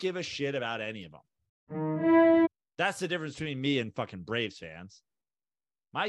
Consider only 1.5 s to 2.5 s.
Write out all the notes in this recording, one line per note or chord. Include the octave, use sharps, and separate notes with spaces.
D#3
E4